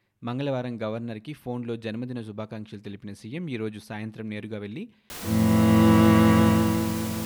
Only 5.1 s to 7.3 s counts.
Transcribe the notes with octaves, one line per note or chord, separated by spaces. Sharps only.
F2 A2 E3